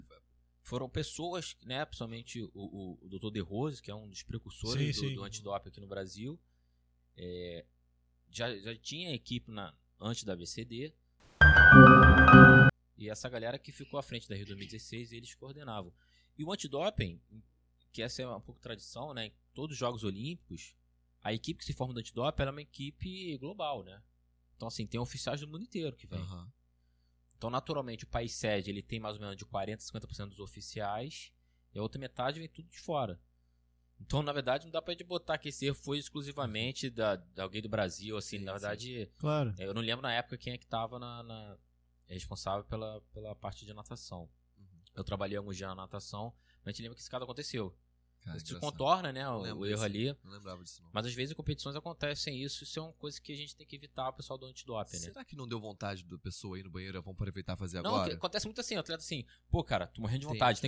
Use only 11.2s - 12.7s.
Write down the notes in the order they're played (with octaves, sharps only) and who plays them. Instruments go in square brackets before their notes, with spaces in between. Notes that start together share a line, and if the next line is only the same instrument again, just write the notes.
[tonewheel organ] D2 [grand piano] G6
[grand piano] F#6
[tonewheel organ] C3 G3 C4 [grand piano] D6
[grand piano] D#6
[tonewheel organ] D2 [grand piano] G6
[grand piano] G6
D#6
[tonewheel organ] C3 G3 C4 [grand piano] F#6